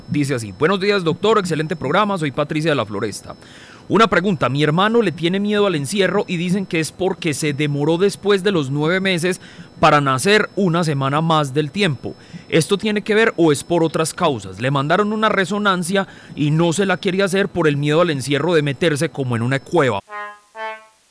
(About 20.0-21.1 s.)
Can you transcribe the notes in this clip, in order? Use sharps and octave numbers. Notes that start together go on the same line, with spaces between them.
G#3
A3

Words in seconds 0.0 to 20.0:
Dice así, buenos días doctor, excelente programa, soy Patricia de la Floresta. Una pregunta, mi hermano le tiene miedo al encierro y dicen que es porque se demoró después de los nueve meses para nacer una semana más del tiempo. ¿Esto tiene que ver o es por otras causas? Le mandaron una resonancia y no se la quería hacer por el miedo al encierro de meterse como en una cueva.